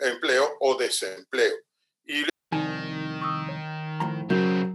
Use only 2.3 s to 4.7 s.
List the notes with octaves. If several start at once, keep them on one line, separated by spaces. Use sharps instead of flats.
C2 F2 D#3 D#4 G#5
C#6 D#6 E6
C#5
A2 F3 A#5
C#3 F#3 C4 C#4 A#4 G6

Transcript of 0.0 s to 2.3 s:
empleo o desempleo. y